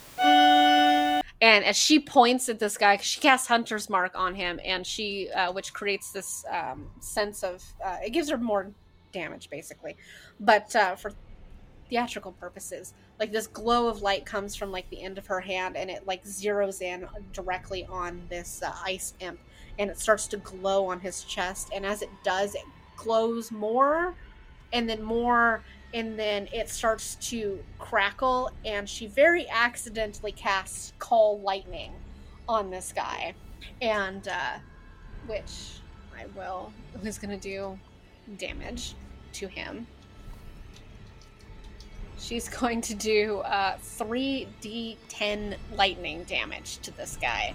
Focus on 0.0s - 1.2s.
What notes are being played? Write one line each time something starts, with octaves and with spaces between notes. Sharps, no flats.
D4 F#5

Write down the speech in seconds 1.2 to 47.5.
and as she points at this guy, she casts Hunter's Mark on him, and she, uh, which creates this um, sense of, uh, it gives her more damage basically, but uh, for theatrical purposes, like this glow of light comes from like the end of her hand, and it like zeroes in directly on this uh, ice imp, and it starts to glow on his chest, and as it does, it glows more, and then more and then it starts to crackle and she very accidentally casts call lightning on this guy. And uh, which I will going to do damage to him. She's going to do uh, 3d10 lightning damage to this guy.